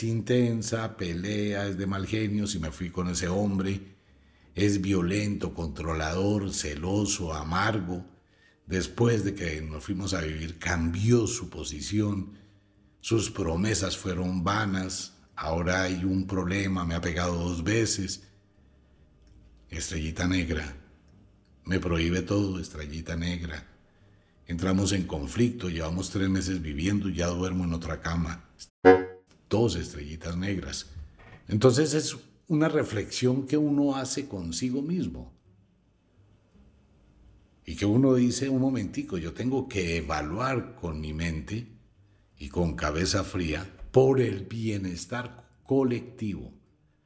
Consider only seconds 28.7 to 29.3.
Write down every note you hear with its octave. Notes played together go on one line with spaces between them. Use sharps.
F#2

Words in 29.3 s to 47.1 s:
Dos estrellitas negras. Entonces es una reflexión que uno hace consigo mismo. Y que uno dice, un momentico, yo tengo que evaluar con mi mente y con cabeza fría por el bienestar colectivo.